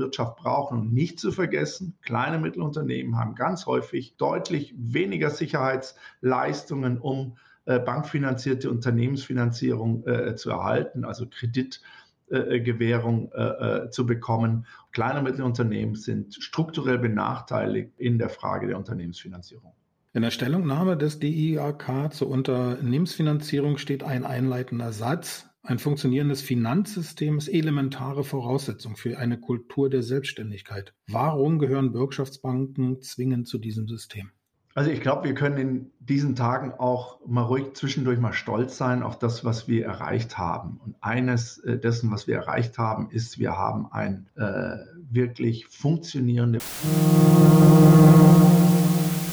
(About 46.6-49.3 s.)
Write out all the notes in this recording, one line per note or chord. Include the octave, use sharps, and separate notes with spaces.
D#3 F3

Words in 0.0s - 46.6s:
Wirtschaft brauchen. Und nicht zu vergessen, kleine und mittlere Unternehmen haben ganz häufig deutlich weniger Sicherheitsleistungen, um äh, bankfinanzierte Unternehmensfinanzierung äh, zu erhalten, also Kredit Gewährung äh, äh, zu bekommen. Kleine und mittlere Unternehmen sind strukturell benachteiligt in der Frage der Unternehmensfinanzierung. In der Stellungnahme des DIAK zur Unternehmensfinanzierung steht ein einleitender Satz. Ein funktionierendes Finanzsystem ist elementare Voraussetzung für eine Kultur der Selbstständigkeit. Warum gehören Bürgschaftsbanken zwingend zu diesem System? Also ich glaube, wir können in diesen Tagen auch mal ruhig zwischendurch mal stolz sein auf das, was wir erreicht haben. Und eines äh, dessen, was wir erreicht haben, ist, wir haben eine äh, wirklich funktionierende